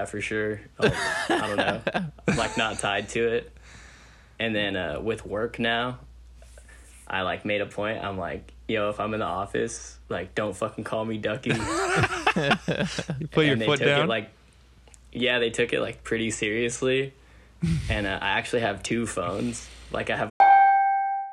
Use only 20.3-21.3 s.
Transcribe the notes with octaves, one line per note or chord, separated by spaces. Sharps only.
G5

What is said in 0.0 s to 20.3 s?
for sure." I don't know. I'm like not tied to it. And then uh, with work now, I like made a point. I'm like, "Yo, if I'm in the office, like don't fucking call me Ducky." You put your and they foot took down. It, like, yeah, they took it like pretty seriously. and uh, I actually have two phones. Like I have